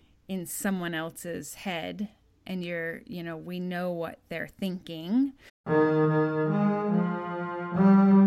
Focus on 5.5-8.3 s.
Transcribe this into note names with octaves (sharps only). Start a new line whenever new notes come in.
D#3
D#3
G#3
F3
G3